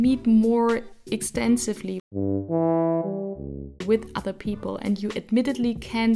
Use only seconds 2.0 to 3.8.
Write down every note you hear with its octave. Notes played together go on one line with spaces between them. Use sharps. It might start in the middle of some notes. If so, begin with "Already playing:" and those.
G2
E3
G3
C#2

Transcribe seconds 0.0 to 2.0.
meet more extensively